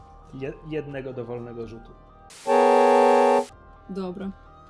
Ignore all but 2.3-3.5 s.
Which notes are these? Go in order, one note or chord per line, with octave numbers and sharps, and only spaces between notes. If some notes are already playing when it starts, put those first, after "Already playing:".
B3 G#4 A#4 C#5 G5 A5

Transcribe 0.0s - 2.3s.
Je jednego dowolnego rzutu.